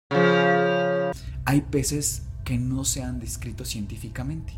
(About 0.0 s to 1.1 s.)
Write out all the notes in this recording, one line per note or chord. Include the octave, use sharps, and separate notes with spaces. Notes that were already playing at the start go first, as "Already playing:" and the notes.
C#3 F3